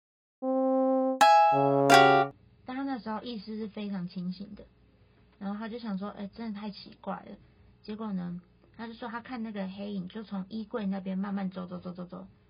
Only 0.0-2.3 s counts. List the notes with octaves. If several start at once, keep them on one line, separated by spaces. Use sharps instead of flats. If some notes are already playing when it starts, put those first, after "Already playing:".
C4
E5 G#5
C#3
F#4 G4 F5